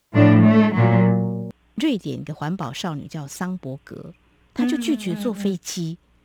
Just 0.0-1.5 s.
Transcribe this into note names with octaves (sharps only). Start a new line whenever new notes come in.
A2 F3 D4
A3
A#2 F#3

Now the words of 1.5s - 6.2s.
瑞典的环保少女叫桑伯格，她就拒绝坐飞机。